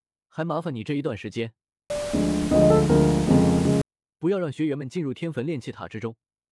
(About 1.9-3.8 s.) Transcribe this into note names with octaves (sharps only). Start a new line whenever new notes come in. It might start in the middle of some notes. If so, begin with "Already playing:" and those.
Already playing: D5
D2 D3 F3 G#3
D2 D3 F3 G#3 D#5
D#5
A4
D2 D3 F3 G#3 A#4
F2 C#3 F3 G#3
C#3 F3 G#3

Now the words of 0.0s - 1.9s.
还麻烦你这一段时间，